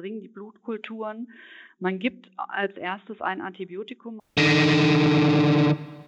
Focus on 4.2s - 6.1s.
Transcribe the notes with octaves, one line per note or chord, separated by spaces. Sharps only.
D3 D#3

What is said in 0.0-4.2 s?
dringend die Blutkulturen. Man gibt als erstes ein Antibiotikum,